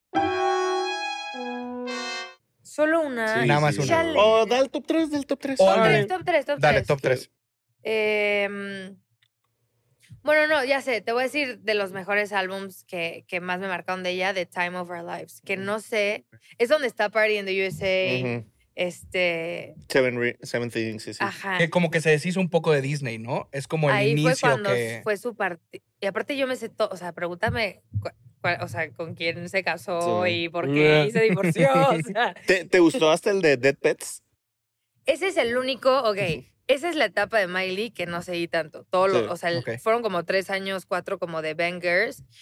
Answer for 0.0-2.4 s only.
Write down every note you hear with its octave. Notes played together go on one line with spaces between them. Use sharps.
E4 F#4 G5 G#5
B3
A#3 F#4 C5